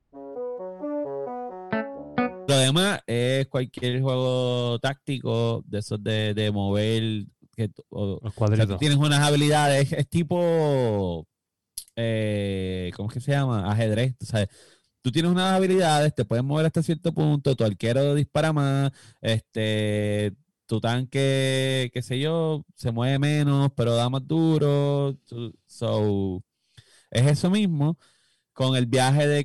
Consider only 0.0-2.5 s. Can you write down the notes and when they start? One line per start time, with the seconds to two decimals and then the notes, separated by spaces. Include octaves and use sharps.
0.14 C#3
0.36 B3
0.59 F#3
0.81 D4
1.05 C#3
1.27 B3
1.50 F#3
1.73 A3 C#4
1.95 D2
2.18 F#3 B3